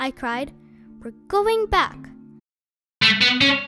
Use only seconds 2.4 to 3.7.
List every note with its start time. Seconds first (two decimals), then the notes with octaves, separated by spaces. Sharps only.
3.02 A3
3.21 B3
3.41 C#4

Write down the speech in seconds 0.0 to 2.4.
I cried. We're going back.